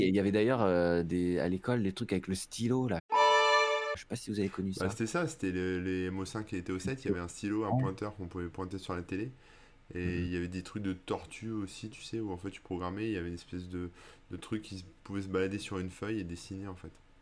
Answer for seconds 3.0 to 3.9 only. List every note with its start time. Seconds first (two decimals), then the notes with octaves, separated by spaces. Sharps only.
3.12 A4 D5 A5 B5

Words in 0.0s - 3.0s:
Il y avait d'ailleurs euh, des, à l'école des trucs avec le stylo, là.